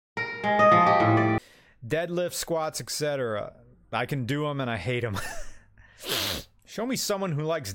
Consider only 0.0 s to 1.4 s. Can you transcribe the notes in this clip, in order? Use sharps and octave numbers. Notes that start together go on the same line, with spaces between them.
A#4
G#3
D#5
F3
G4
A2
D5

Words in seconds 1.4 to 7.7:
Deadlift, squats, etc. I can do them, and I hate them. Show me someone who likes